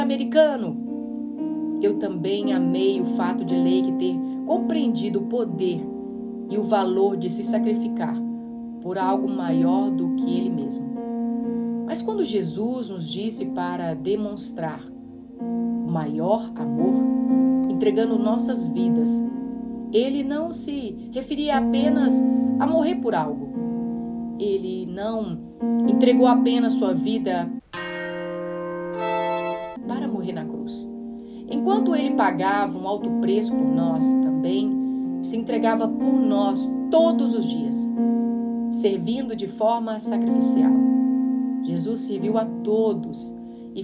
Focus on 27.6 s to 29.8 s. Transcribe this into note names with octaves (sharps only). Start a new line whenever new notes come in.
F3 D#4
A4 E5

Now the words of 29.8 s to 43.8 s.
para morrer na cruz. Enquanto ele pagava um alto preço por nós, também se entregava por nós todos os dias, servindo de forma sacrificial. Jesus serviu a todos e